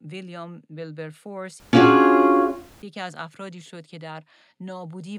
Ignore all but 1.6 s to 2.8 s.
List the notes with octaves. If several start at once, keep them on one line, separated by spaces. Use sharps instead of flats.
C#4 D4 F4 F#4 G#4 C#5